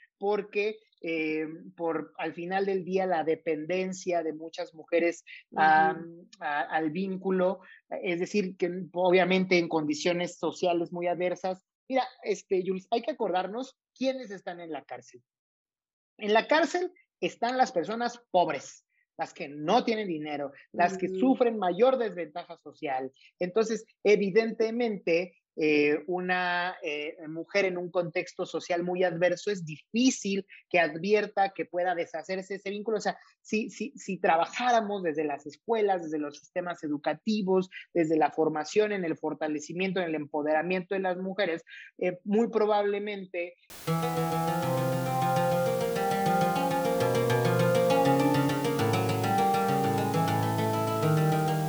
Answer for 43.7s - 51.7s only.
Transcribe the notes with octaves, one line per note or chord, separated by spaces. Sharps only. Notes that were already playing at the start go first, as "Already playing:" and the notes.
E3
B3
E3
E3
F3
C3
F3
F3
C4
F3
F3
F3
A#3
A#3
G3
G3
F3
F3
C#4
F3
A#3
B2
A#3
B2
F3
F3
A#3
C#4
C#3
D4
C#3
C#3
A#3
A2
F#3
F#3
G3
A#3
G3
C#3
A2
G#3
E3
A2
A3
A3
E4
E4
D#3
G3
D#3
A#3